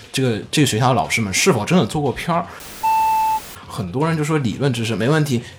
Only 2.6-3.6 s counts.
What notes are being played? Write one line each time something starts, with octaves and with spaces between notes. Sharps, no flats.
A5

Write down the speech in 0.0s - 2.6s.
这个这个学校的老师们是否真的做过片儿？